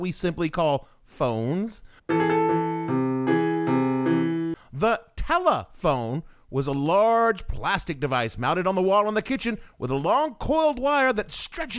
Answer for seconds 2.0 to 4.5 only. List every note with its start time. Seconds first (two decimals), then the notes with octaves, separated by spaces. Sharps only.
2.09 E3 A4
2.20 G#4
2.30 A4
2.49 E3
2.88 C3
3.27 E3 G#4
3.67 C3
4.06 E3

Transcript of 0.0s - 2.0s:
we simply call phones.